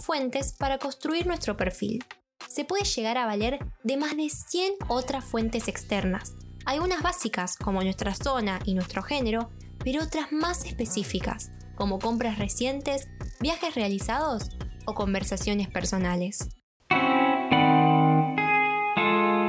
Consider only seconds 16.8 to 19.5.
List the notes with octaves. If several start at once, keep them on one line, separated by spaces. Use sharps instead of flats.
C4 C#4 E4 F#4
D#3 C4 D5 F#5 B5
G#4
G#3 F4 A4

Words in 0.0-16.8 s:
fuentes para construir nuestro perfil. Se puede llegar a valer de más de 100 otras fuentes externas, algunas básicas como nuestra zona y nuestro género, pero otras más específicas, como compras recientes, viajes realizados o conversaciones personales.